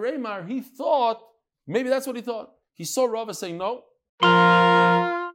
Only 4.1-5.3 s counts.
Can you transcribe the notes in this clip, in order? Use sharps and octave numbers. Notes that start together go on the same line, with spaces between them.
F3 F4 A#4 F5 C6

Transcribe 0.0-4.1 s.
Mar, he thought, maybe that's what he thought. He saw Rava saying, no,